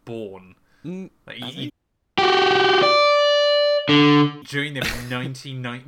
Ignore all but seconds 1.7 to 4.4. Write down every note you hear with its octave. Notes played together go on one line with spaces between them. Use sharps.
F#4 G4
D5
D3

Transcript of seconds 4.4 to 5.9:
joined them in 1990.